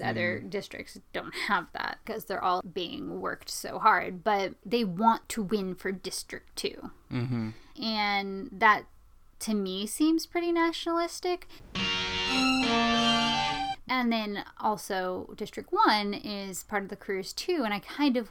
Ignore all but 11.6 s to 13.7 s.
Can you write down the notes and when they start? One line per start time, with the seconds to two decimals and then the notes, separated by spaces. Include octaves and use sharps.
11.76 F#3 A#4
12.27 C4 E6 F6
12.63 A#3 D4 A4 A#4
12.92 F6 G6
13.33 G5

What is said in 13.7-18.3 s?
And then also district 1 is part of the careers too and i kind of